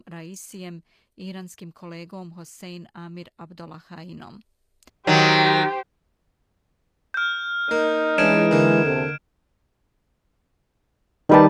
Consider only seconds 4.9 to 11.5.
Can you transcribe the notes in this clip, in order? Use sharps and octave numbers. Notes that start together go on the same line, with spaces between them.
D#3 F#3 G4 C5
F6 G6
A#3 D#4
E3 G#3 C#4 D4 G#6 D7 E7
D3 A#3
E2 C3 A4
D#3 G3 D#4 G4 B4 A5